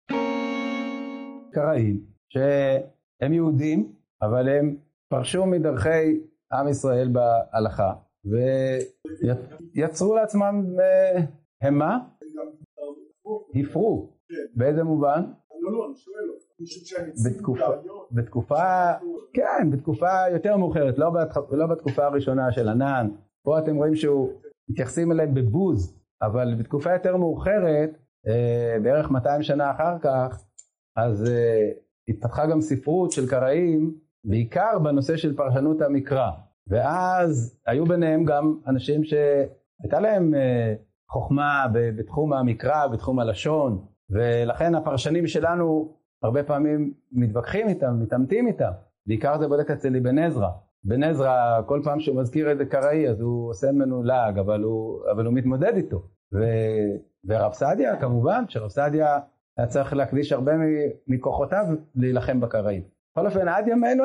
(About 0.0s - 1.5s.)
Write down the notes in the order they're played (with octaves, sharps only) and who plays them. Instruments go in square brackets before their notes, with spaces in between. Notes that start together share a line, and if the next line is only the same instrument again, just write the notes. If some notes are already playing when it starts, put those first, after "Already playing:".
[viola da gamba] A#3 C4 C#5 [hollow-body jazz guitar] C#4 A#4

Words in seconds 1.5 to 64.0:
קראים, שהם יהודים, אבל הם פרשו מדרכי עם ישראל בהלכה, ויצרו לעצמם, אה, הם מה? הפרו. באיזה מובן? בתקופה, כן, בתקופה יותר מאוחרת, לא, לא בתקופה הראשונה של ענן, פה אתם רואים שהוא, מתייחסים אליהם בבוז, אבל בתקופה יותר מאוחרת, אה, בערך 200 שנה אחר כך, אז אה, התפתחה גם ספרות של קראים, בעיקר בנושא של פרשנות המקרא. ואז היו ביניהם גם אנשים שהייתה להם אה, חוכמה בתחום המקרא, בתחום הלשון, ולכן הפרשנים שלנו הרבה פעמים מתווכחים איתם, מתעמתים איתם. בעיקר זה בודק אצל אבן עזרא. אבן עזרא, כל פעם שהוא מזכיר איזה קראי, אז הוא עושה ממנו לעג, אבל הוא, אבל הוא מתמודד איתו. ו, ורב סעדיה, כמובן, שרב סעדיה היה צריך להקדיש הרבה מכוחותיו להילחם בקראים. בכל אופן, עד ימינו